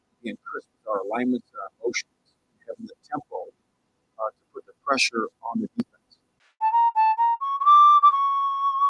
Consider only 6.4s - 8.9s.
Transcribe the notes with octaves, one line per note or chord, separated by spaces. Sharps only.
A5
A#5
A5
A#5
C#6
C#6
D6
D6
C#6